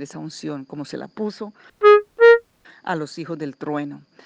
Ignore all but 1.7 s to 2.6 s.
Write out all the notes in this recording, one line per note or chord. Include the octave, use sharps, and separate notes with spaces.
G#4
A#4